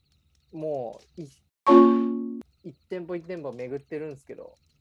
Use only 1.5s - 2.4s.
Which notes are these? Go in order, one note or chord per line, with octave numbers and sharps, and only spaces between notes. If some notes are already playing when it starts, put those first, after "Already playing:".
A#3 C#4 F4 C#5 A5 C#6